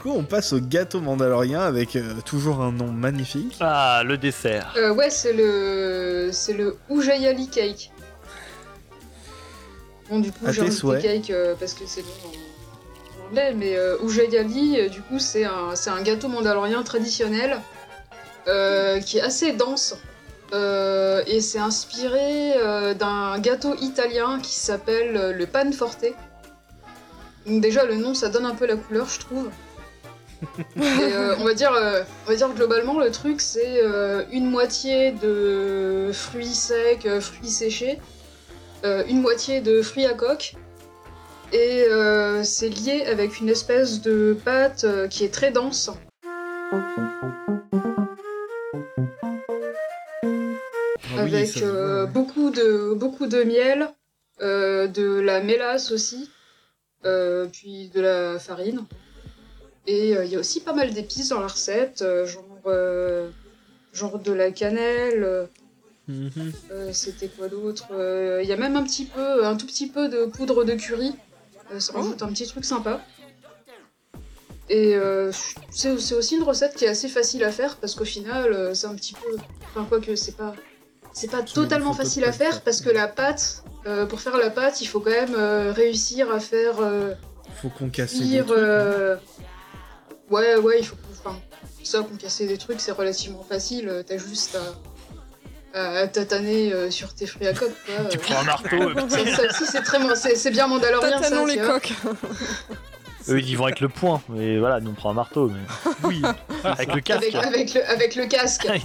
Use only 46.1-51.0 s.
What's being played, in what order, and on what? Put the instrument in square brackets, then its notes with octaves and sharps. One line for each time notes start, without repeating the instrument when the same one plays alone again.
[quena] F4
[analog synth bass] G3
A#2
C3
G#3
[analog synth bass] G3 [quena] G4
[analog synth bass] A#3
G#3
[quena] G4
G#4
A#4
[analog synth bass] D3 [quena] C5
[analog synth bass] C3
[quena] D5
[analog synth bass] A#3 [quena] C5
[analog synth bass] A#3 [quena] C5
[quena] D5
D#5
F5
D#5
[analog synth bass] A#3 [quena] C5
[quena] A#4